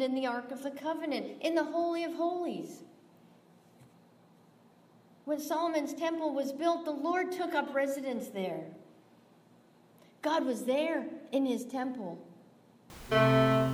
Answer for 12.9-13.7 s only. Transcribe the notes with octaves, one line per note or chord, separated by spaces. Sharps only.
C3 A3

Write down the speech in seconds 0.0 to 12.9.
in the Ark of the Covenant, in the Holy of Holies. When Solomon's temple was built, the Lord took up residence there. God was there in his temple.